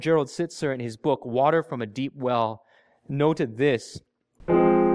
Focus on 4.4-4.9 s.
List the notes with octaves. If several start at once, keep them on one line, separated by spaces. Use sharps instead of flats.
F3 G#3 C4